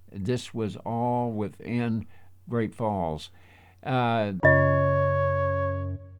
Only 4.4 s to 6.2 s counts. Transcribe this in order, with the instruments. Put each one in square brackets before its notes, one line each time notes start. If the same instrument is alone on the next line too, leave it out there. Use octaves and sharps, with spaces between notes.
[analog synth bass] F#2 [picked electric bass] C#3 [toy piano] F4 D#5 [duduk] C#5